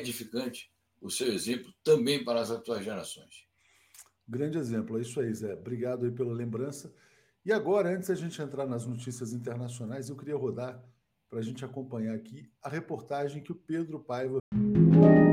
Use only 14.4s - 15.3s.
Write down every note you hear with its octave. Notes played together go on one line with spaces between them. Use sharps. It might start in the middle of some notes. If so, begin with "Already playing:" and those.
B2 G#3
B2 E3 C4 F4
E3 G3 D4 G#4
B3 D#4 G4 D#5
F#3 A3